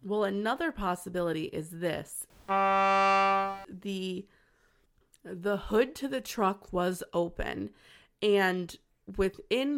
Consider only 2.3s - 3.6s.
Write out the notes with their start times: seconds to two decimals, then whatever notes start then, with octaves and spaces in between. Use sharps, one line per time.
2.50 G3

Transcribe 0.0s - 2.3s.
Well, another possibility is this.